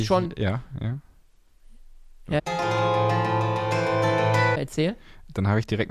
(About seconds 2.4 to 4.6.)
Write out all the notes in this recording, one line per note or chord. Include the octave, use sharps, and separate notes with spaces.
F3 G#4
A2 F4
G#4
F3
A2
F3
A2
F3
A2
E3 C5
A2
E3 A4
A2
E3 B4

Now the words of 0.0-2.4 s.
ich, schon. Ja, ja. Ja,